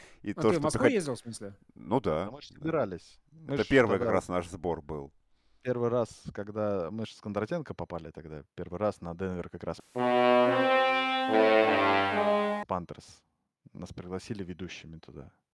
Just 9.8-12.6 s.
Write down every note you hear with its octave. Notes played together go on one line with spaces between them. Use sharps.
B2
C4
A2
G2
G#3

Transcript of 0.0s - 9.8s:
и а то, ты что... в Москву приход... ездил, в смысле? Ну, да. А мы же собирались. Да. Это первый тогда... как раз наш сбор был. Первый раз, когда мы же с Кондратенко попали тогда, первый раз на Денвер как раз